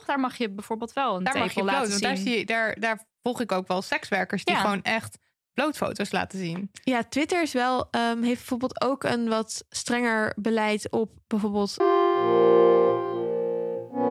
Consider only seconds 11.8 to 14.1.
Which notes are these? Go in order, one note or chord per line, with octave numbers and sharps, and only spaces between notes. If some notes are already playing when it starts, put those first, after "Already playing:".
Already playing: F4 G4
A#2 F3
A#2 F3
A#2 F3 B3 C#4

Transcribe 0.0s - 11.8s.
Daar mag je bijvoorbeeld wel een Daar mag je bloot. laten Want zien. daar, zie je, daar, daar volg ik ook wel sekswerkers die Ja. gewoon echt blootfoto's laten zien. Ja, Twitter is wel, ehm, heeft bijvoorbeeld ook een wat strenger beleid op bijvoorbeeld